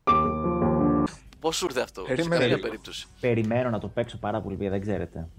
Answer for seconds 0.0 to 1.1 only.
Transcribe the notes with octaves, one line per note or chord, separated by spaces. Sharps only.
D#2 D6
D#2
F3
D#2
D3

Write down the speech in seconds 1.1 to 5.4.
Πώ σου ήρθε αυτό, σε καμία περίπτωση. Περιμένω να το παίξω πάρα πολύ, δεν ξέρετε.